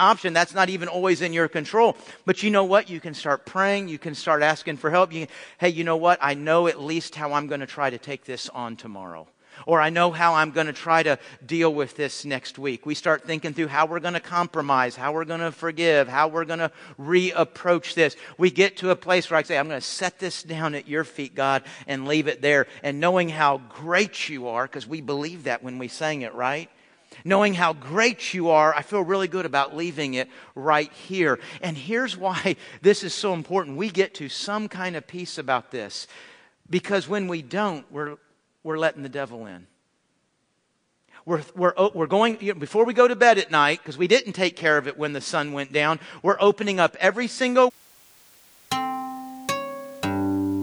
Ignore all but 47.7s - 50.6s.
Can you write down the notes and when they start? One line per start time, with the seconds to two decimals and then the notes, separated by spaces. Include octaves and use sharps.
48.71 C4
49.49 C#5
50.03 G2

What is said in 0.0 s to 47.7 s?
option. That's not even always in your control. But you know what? You can start praying. You can start asking for help. You, hey, you know what? I know at least how I'm going to try to take this on tomorrow. Or I know how I'm going to try to deal with this next week. We start thinking through how we're going to compromise, how we're going to forgive, how we're going to reapproach this. We get to a place where I say, I'm going to set this down at your feet, God, and leave it there. And knowing how great you are, because we believe that when we sang it, right? Knowing how great you are, I feel really good about leaving it right here. And here's why this is so important. We get to some kind of peace about this. Because when we don't, we're we're letting the devil in. We're, we're, we're going, you know, before we go to bed at night, because we didn't take care of it when the sun went down, we're opening up every single